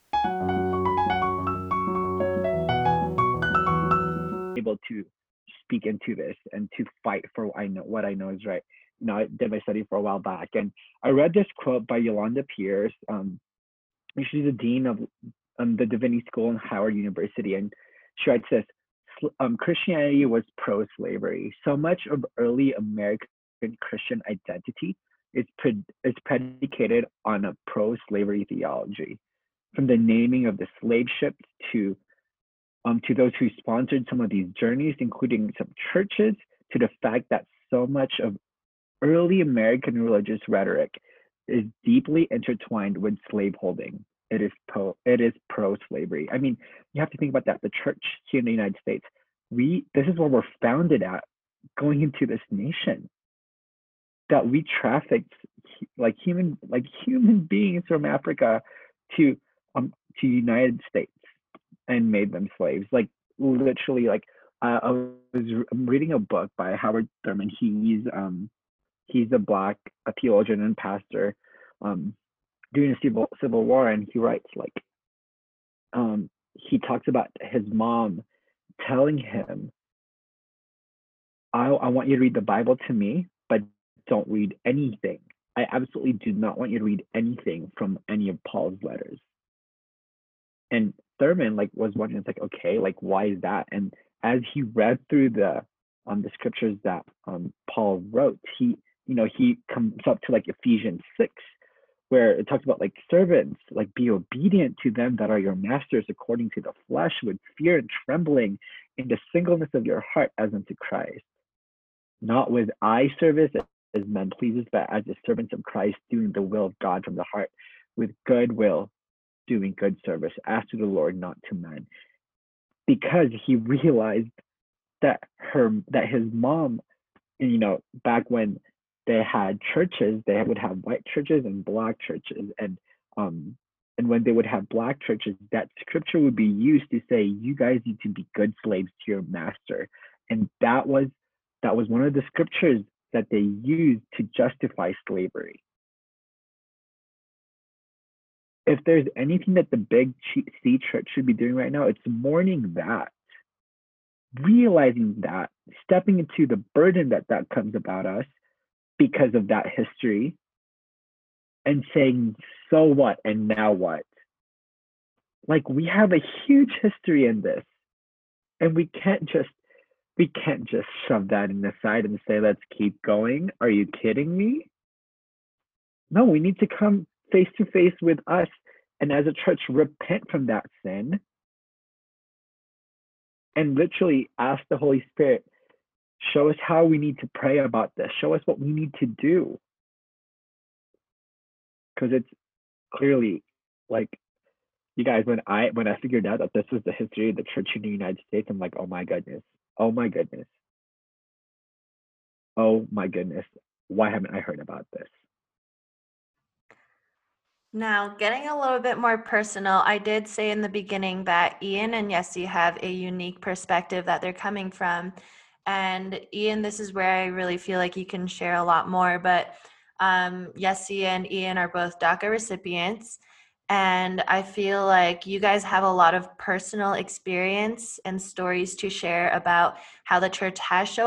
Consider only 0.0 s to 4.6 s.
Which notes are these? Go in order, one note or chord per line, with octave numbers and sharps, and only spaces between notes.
G#5
F#3 F#5
F#2
F#5
F#3
F#2 C#6
F#2 B5
G#5
F#3 F#5
F#2 C#6
F#2
E6
F#2
F#2 C#6
F#3
C#6
F#2
F#3 C#5
F#3
E5
E2
B2 F#5
E2 G#5
F#3
B2 C#6
E2
F#6
F#3 E6
E2 C#6
F#3
E6
E2
F#3
F#3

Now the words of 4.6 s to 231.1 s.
able to speak into this and to fight for what I know what I know is right. You know, I did my study for a while back, and I read this quote by Yolanda Pierce. Um, she's the dean of um, the Divinity School in Howard University, and she writes this: um, Christianity was pro-slavery. So much of early American Christian identity is, pre- is predicated on a pro-slavery theology, from the naming of the slave ships to um, to those who sponsored some of these journeys, including some churches, to the fact that so much of early American religious rhetoric is deeply intertwined with slaveholding. It is pro it is pro-slavery. I mean, you have to think about that. The church here in the United States, we this is what we're founded at going into this nation. That we trafficked like human like human beings from Africa to um to United States and made them slaves. Like literally, like uh, I was I'm reading a book by Howard Thurman. He's um he's a black a theologian and pastor um during the civil civil war, and he writes like um he talks about his mom telling him, I, I want you to read the Bible to me, but don't read anything. I absolutely do not want you to read anything from any of Paul's letters. And Thurman like was wondering, it's like, okay, like why is that? And as he read through the um the scriptures that um Paul wrote, he you know he comes up to like Ephesians six, where it talks about like servants, like be obedient to them that are your masters according to the flesh with fear and trembling in the singleness of your heart as unto Christ, not with eye service as men pleases, but as the servants of Christ doing the will of God from the heart with good will doing good service as to the Lord, not to men. Because he realized that her that his mom, you know, back when they had churches, they would have white churches and black churches. And um and when they would have black churches, that scripture would be used to say, you guys need to be good slaves to your master. And that was that was one of the scriptures that they used to justify slavery if there's anything that the big C church should be doing right now, it's mourning that, realizing that, stepping into the burden that that comes about us because of that history, and saying, so what, and now what? Like we have a huge history in this, and we can't just we can't just shove that in the side and say, let's keep going. Are you kidding me? No, we need to come face to face with us and as a church repent from that sin and literally ask the Holy Spirit, show us how we need to pray about this, show us what we need to do. Because it's clearly like you guys when I when I figured out that this was the history of the church in the United States, I'm like, oh my goodness, oh my goodness, oh my goodness, why haven't I heard about this? Now, getting a little bit more personal, I did say in the beginning that Ian and Yessie have a unique perspective that they're coming from. And Ian, this is where I really feel like you can share a lot more. But um, Yessie and Ian are both DACA recipients. And I feel like you guys have a lot of personal experience and stories to share about how the church has show